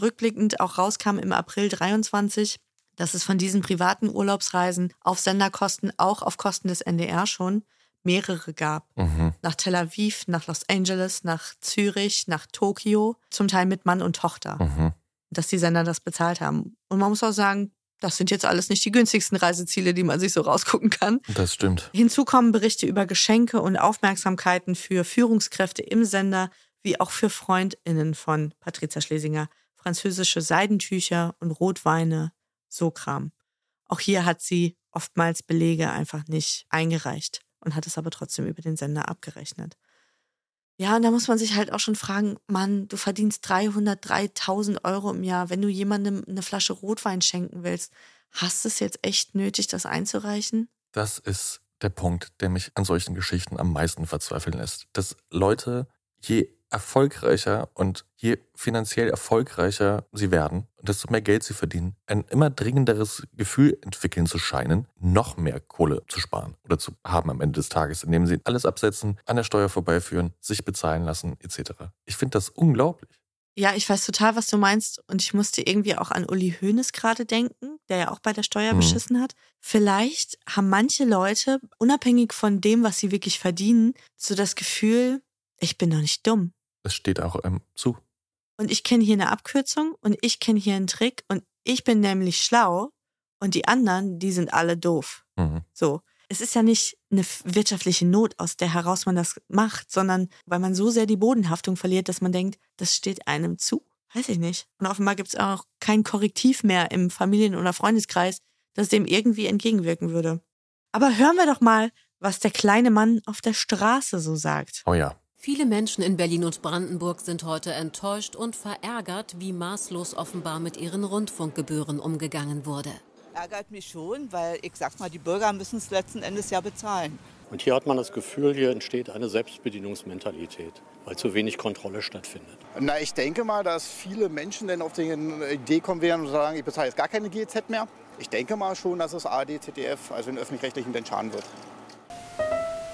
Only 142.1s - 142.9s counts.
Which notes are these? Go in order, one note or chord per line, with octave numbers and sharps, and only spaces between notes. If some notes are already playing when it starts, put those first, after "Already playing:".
Already playing: F5
D#5
E5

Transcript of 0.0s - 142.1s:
rückblickend auch rauskam im April 23, dass es von diesen privaten Urlaubsreisen auf Senderkosten, auch auf Kosten des NDR schon, mehrere gab. Mhm. Nach Tel Aviv, nach Los Angeles, nach Zürich, nach Tokio, zum Teil mit Mann und Tochter. Mhm. Dass die Sender das bezahlt haben. Und man muss auch sagen, das sind jetzt alles nicht die günstigsten Reiseziele, die man sich so rausgucken kann. Das stimmt. Hinzu kommen Berichte über Geschenke und Aufmerksamkeiten für Führungskräfte im Sender, wie auch für FreundInnen von Patricia Schlesinger. Französische Seidentücher und Rotweine, so Kram. Auch hier hat sie oftmals Belege einfach nicht eingereicht und hat es aber trotzdem über den Sender abgerechnet. Ja, und da muss man sich halt auch schon fragen, Mann, du verdienst 300, 3000 Euro im Jahr. Wenn du jemandem eine Flasche Rotwein schenken willst, hast du es jetzt echt nötig, das einzureichen? Das ist der Punkt, der mich an solchen Geschichten am meisten verzweifeln lässt. Dass Leute, je erfolgreicher und je finanziell erfolgreicher sie werden und desto mehr Geld sie verdienen, ein immer dringenderes Gefühl entwickeln zu scheinen, noch mehr Kohle zu sparen oder zu haben am Ende des Tages, indem sie alles absetzen, an der Steuer vorbeiführen, sich bezahlen lassen etc. Ich finde das unglaublich. Ja, ich weiß total, was du meinst. Und ich musste irgendwie auch an Uli Hoeneß gerade denken, der ja auch bei der Steuer mhm. beschissen hat. Vielleicht haben manche Leute, unabhängig von dem, was sie wirklich verdienen, so das Gefühl, ich bin doch nicht dumm. Es steht auch ähm, zu. Und ich kenne hier eine Abkürzung und ich kenne hier einen Trick und ich bin nämlich schlau und die anderen, die sind alle doof. Mhm. So. Es ist ja nicht eine wirtschaftliche Not, aus der heraus man das macht, sondern weil man so sehr die Bodenhaftung verliert, dass man denkt, das steht einem zu. Weiß ich nicht. Und offenbar gibt es auch kein Korrektiv mehr im Familien- oder Freundeskreis, das dem irgendwie entgegenwirken würde. Aber hören wir doch mal, was der kleine Mann auf der Straße so sagt. Oh ja. Viele Menschen in Berlin und Brandenburg sind heute enttäuscht und verärgert, wie maßlos offenbar mit ihren Rundfunkgebühren umgegangen wurde. Ärgert mich schon, weil ich sag mal, die Bürger müssen es letzten Endes ja bezahlen. Und hier hat man das Gefühl, hier entsteht eine Selbstbedienungsmentalität, weil zu wenig Kontrolle stattfindet. Na, ich denke mal, dass viele Menschen dann auf die Idee kommen werden und sagen, ich bezahle jetzt gar keine GZ mehr. Ich denke mal schon, dass es ARD, ZDF, also den öffentlich-rechtlichen, den schaden wird.